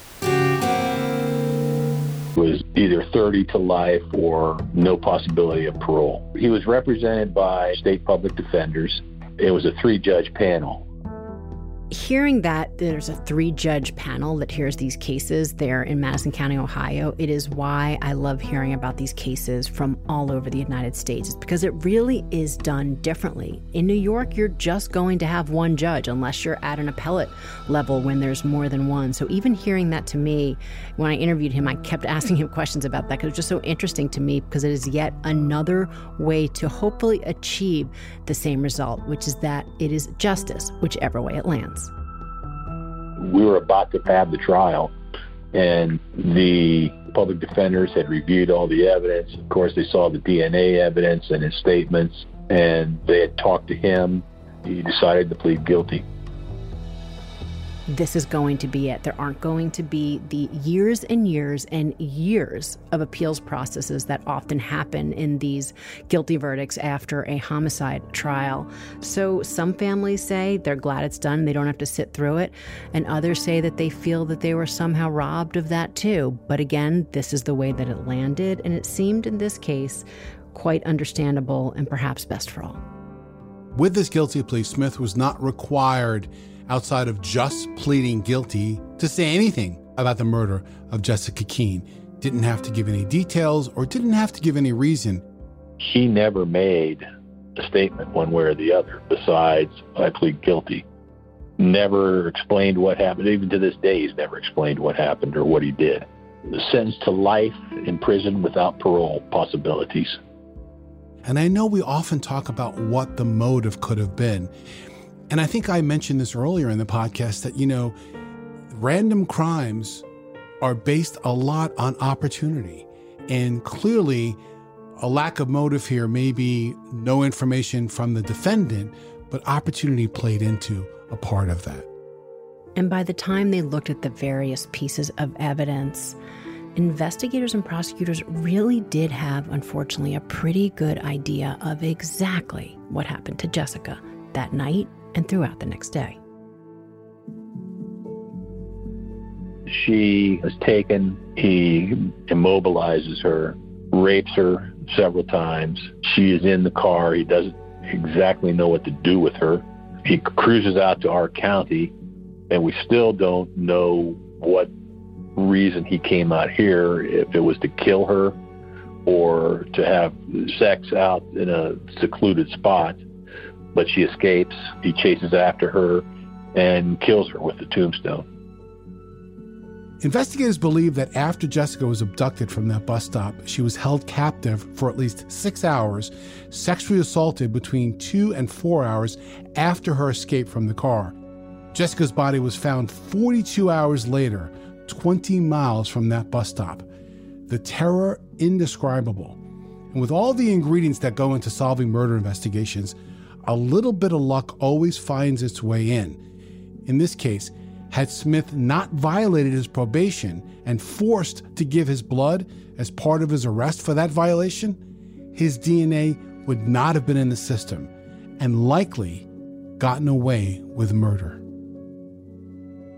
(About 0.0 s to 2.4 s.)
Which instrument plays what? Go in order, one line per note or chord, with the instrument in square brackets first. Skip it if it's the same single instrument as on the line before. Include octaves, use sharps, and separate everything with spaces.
[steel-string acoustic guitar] C#3 F#4 G4
[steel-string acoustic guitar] A#3 C4 E4 [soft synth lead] F#5
[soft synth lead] D3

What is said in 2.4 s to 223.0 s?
was either 30 to life or no possibility of parole. He was represented by state public defenders. It was a three judge panel hearing that there's a three judge panel that hears these cases there in Madison County, Ohio, it is why I love hearing about these cases from all over the United States. It's because it really is done differently. In New York, you're just going to have one judge unless you're at an appellate level when there's more than one. So even hearing that to me, when I interviewed him, I kept asking him questions about that because it was just so interesting to me because it is yet another way to hopefully achieve the same result, which is that it is justice, whichever way it lands we were about to have the trial, and the public defenders had reviewed all the evidence. Of course, they saw the DNA evidence and his statements, and they had talked to him. He decided to plead guilty this is going to be it. There aren't going to be the years and years and years of appeals processes that often happen in these guilty verdicts after a homicide trial. So some families say they're glad it's done, they don't have to sit through it, and others say that they feel that they were somehow robbed of that too. But again, this is the way that it landed, and it seemed in this case quite understandable and perhaps best for all. With this guilty plea, Smith was not required outside of just pleading guilty to say anything about the murder of Jessica Keen. Didn't have to give any details or didn't have to give any reason. He never made a statement one way or the other besides, I plead guilty. Never explained what happened. Even to this day, he's never explained what happened or what he did. Sentenced to life in prison without parole possibilities. And I know we often talk about what the motive could have been. And I think I mentioned this earlier in the podcast that, you know, random crimes are based a lot on opportunity. And clearly, a lack of motive here may be no information from the defendant, but opportunity played into a part of that. And by the time they looked at the various pieces of evidence, investigators and prosecutors really did have, unfortunately, a pretty good idea of exactly what happened to Jessica that night and throughout the next day. She is taken, he immobilizes her, rapes her several times. She is in the car. He doesn't exactly know what to do with her. He cruises out to our county, and we still don't know what reason he came out here, if it was to kill her or to have sex out in a secluded spot but she escapes. He chases after her and kills her with the tombstone. Investigators believe that after Jessica was abducted from that bus stop, she was held captive for at least six hours, sexually assaulted between two and four hours after her escape from the car. Jessica's body was found 42 hours later, 20 miles from that bus stop. The terror indescribable. And with all the ingredients that go into solving murder investigations, a little bit of luck always finds its way in. In this case, Had Smith not violated his probation and forced to give his blood as part of his arrest for that violation, his DNA would not have been in the system and likely gotten away with murder.